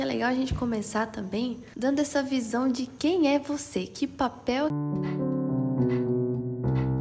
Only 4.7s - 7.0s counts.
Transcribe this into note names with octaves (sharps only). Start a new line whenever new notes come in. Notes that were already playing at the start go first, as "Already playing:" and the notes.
Already playing: D3
F#3
C4
C3
B2
B2
B2
C2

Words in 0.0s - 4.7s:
é legal a gente começar também dando essa visão de quem é você, que papel